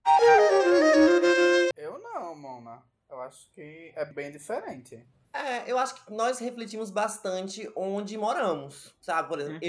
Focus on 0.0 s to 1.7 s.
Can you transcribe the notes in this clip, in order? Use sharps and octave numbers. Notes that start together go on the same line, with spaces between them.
G5 A#5
A#4 G#5
G5
G#4 D#5
G4 C#5
F4 C5
C#5
D#4 D#5
D#4 C#5
F4 C5
F4 C5
F4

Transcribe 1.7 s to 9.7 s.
Eu não, Mona. Eu acho que é bem diferente. É, eu acho que nós refletimos bastante onde moramos, sabe? Por exemplo, Uhum.